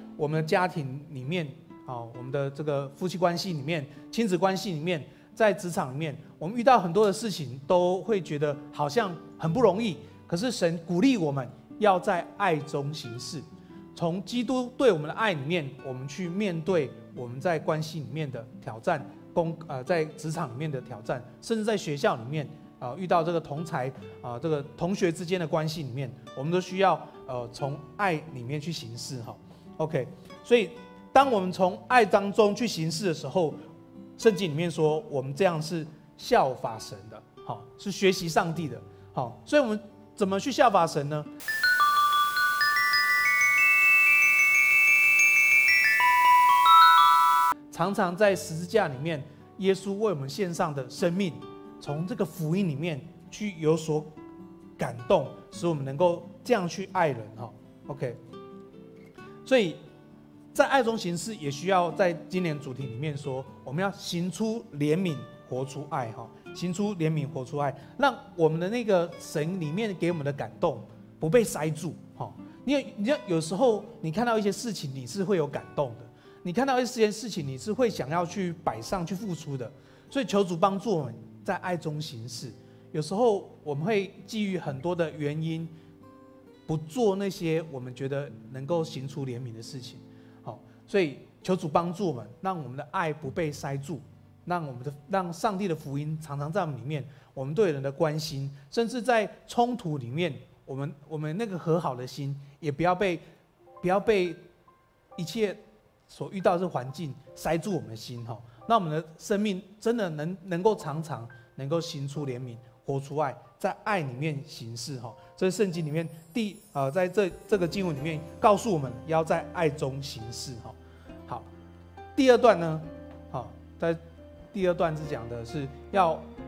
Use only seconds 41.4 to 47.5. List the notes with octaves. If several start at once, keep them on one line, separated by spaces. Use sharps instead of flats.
A6
F#6
D6
D6
D6
F#6
A6
B6
A6
B6
C#7
C#7
E7
E7
D7
C#7
C#7
D7
E7
D7
E7
D7
C#7
D7
B6
A6
B5
B5
C#6
E6
F#6
D6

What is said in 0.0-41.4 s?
我们的家庭里面啊，我们的这个夫妻关系里面、亲子关系里面，在职场里面，我们遇到很多的事情，都会觉得好像很不容易。可是神鼓励我们要在爱中行事。从基督对我们的爱里面，我们去面对我们在关系里面的挑战、工呃在职场里面的挑战，甚至在学校里面啊、遇到这个同才啊、这个同学之间的关系里面，我们都需要呃从爱里面去行事哈。OK，所以当我们从爱当中去行事的时候，圣经里面说我们这样是效法神的，好是学习上帝的，好，所以我们怎么去效法神呢？